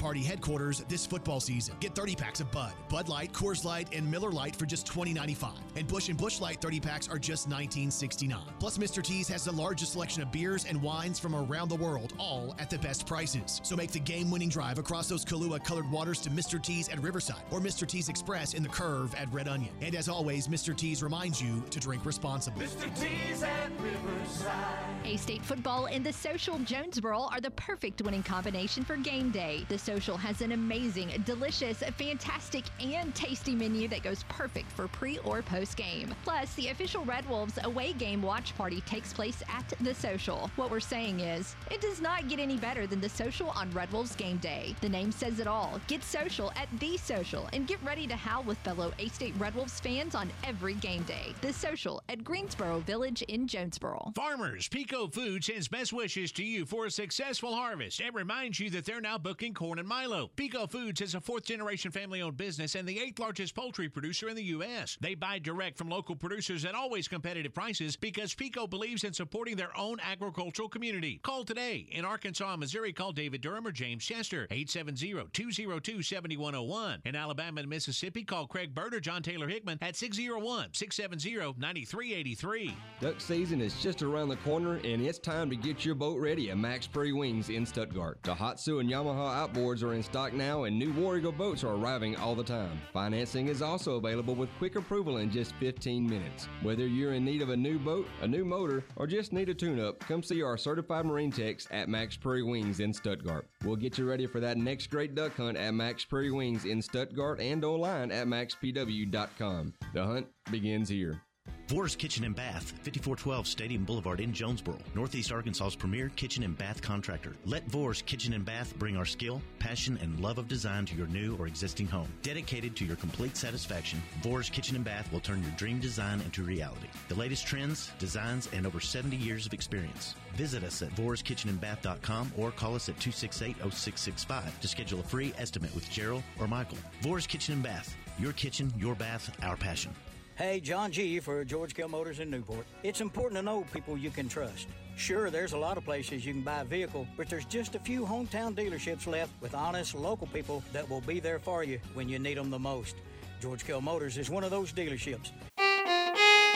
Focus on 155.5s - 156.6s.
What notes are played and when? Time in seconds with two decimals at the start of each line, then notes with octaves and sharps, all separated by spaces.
155.59 G4
155.87 F4
156.16 G#4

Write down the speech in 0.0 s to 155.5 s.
party headquarters this football season. Get 30 packs of Bud, Bud Light, Coors Light, and Miller Lite for just $20.95. And Busch and Busch Light 30 packs are just $19.69. Plus, Mr. T's has the largest selection of beers and wines from around the world, all at the best prices. So make the game winning drive across those Kahlua colored waters to Mr. T's at Riverside or Mr. T's Express in the Curve at Red Onion. And as always, Mr. T's reminds you to drink responsibly. Mr. T's at Riverside. A State football and the Social Jonesboro are the perfect winning combination for game day. The Social has an amazing, delicious, fantastic, and tasty menu that goes perfect for pre or post game. Plus, the official Red Wolves away game watch party takes place at the Social. What we're saying is, it does not get any better than the Social on Red Wolves game day. The name says it all. Get social at the Social and get ready to howl with fellow A State Red Wolves fans on every game day. The Social at Greensboro Village in Jonesboro. Farmers, Peco Food sends best wishes to you for a successful harvest and reminds you that they're now booking corn and Milo. Peco Foods is a fourth generation family owned business and the eighth largest poultry producer in the U.S. They buy direct from local producers at always competitive prices because Peco believes in supporting their own agricultural community. Call today. In Arkansas and Missouri, call David Durham or James Chester, 870 202 7101. In Alabama and Mississippi, call Craig Bird or John Taylor Hickman at 601 670 9383. Duck season is just around the corner, and it's time to get your boat ready at Mack's Prairie Wings in Stuttgart. The Tohatsu and Yamaha outboards are in stock now, and new War Eagle boats are arriving all the time. Financing is also available with quick approval in just 15 minutes. Whether you're in need of a new boat, a new motor, or just need a tune up, come see our certified marine techs at Mack's Prairie Wings in Stuttgart. We'll get you ready for that next great duck hunt at Mack's Prairie Wings in Stuttgart and online at mackspw.com. The hunt begins here. Vore's Kitchen and Bath, 5412 Stadium Boulevard in Jonesboro, Northeast Arkansas's premier kitchen and bath contractor. Let Vore's Kitchen and Bath bring our skill, passion, and love of design to your new or existing home. Dedicated to your complete satisfaction, Vore's Kitchen and Bath will turn your dream design into reality. The latest trends, designs, and over 70 years of experience. Visit us at vorskitchenandbath.com or call us at 268-0665 to schedule a free estimate with Gerald or Michael. Vore's Kitchen and Bath. Your kitchen, your bath, our passion. Hey, John G. for George Kell Motors in Newport. It's important to know people you can trust. Sure, there's a lot of places you can buy a vehicle, but there's just a few hometown dealerships left with honest local people that will be there for you when you need them the most. George Kell Motors is one of those dealerships.